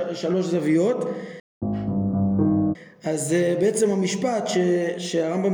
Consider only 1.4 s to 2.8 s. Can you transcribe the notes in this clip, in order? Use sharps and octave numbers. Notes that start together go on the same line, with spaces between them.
G#1
G2
G2
D#3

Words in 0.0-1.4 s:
שלוש זוויות